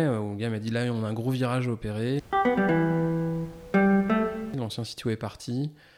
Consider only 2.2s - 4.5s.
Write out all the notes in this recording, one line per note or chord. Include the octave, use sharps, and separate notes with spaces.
G4
B3
G3
E3
G3
A3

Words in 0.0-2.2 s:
Euh, Le gars m'a dit là, on a un gros virage à opérer.